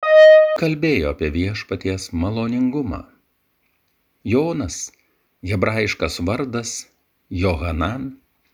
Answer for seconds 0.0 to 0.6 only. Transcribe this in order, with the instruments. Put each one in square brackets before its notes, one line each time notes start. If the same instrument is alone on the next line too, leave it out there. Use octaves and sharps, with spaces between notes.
[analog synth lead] D#5